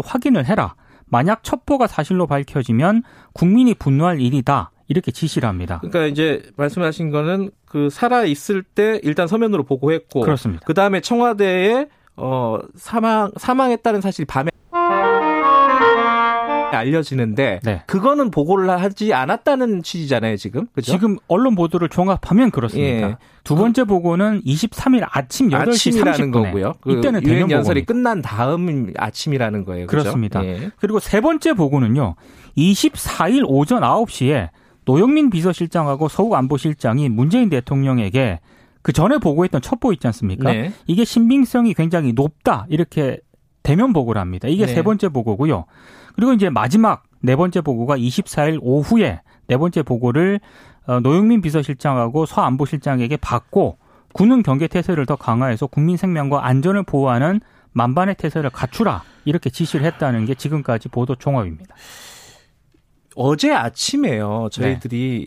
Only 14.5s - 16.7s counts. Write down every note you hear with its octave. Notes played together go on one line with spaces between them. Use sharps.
F4
G3
A#4
D#4
C#4
C4
A#4
A#3
D4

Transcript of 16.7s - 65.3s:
알려지는데 네. 그거는 보고를 하지 않았다는 취지잖아요 지금 그죠? 지금 언론 보도를 종합하면 그렇습니다. 예. 두 번째 보고는 23일 아침 8시 30분에 거고요. 그 이때는 유엔 연설이 끝난 다음 아침이라는 거예요. 그죠? 그렇습니다. 예. 그리고 세 번째 보고는요 24일 오전 9시에 노영민 비서실장하고 서욱 안보실장이 문재인 대통령에게 그 전에 보고했던 첩보 있지 않습니까? 네. 이게 신빙성이 굉장히 높다 이렇게 대면 보고를 합니다. 이게 네. 세 번째 보고고요. 그리고 이제 마지막 네 번째 보고가 24일 오후에 네 번째 보고를 어, 노영민 비서실장하고 서 안보실장에게 받고 군은 경계 태세를 더 강화해서 국민 생명과 안전을 보호하는 만반의 태세를 갖추라 이렇게 지시를 했다는 게 지금까지 보도 종합입니다. 어제 아침에요. 저희들이